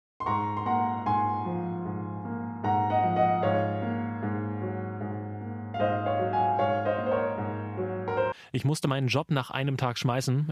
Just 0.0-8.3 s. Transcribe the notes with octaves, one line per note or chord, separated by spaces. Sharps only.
C6
G#2 A#5 C#6
C6
A#3 F#5 A#5
G#2 G#5 C6
F3
G#2
A#3
G#2 F#5 A#5
D#5 F#5
F3
D#5 F#5
G#2 C#5 F5
A#3
G#2
F#3
G#2
A#3
F5
G#2 C5 D#5
C#5 F5
F#3
F5 G#5
G#2 C#5 F5
C5 D#5
A#3
C5
A#4 C#5
G#2
F#3
A#4
C5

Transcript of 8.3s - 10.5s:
Ich musste meinen Job nach einem Tag schmeißen.